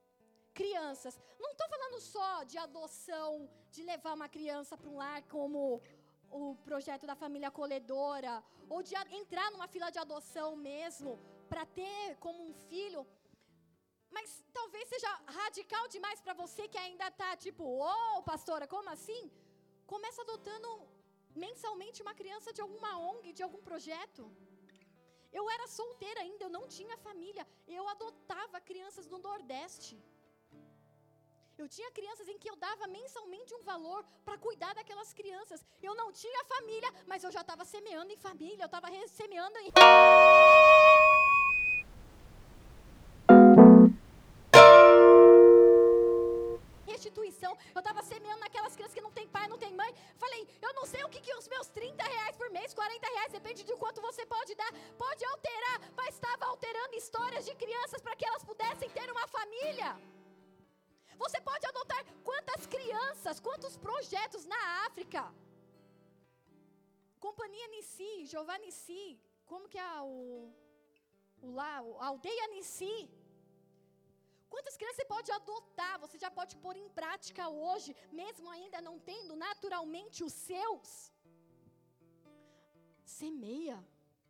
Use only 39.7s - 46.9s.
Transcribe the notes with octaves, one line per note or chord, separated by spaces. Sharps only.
A#3 F#4 D#5 C#6 D#7
G#3 B3 F#4 F5
F#3 A3 B3
F4 A#4 D5 E5